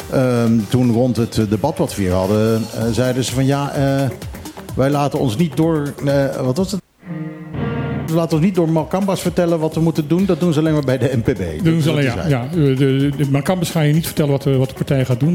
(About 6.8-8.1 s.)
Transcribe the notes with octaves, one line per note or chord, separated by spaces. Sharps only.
D#3 F3
F1 C#2 B2 D3 A#3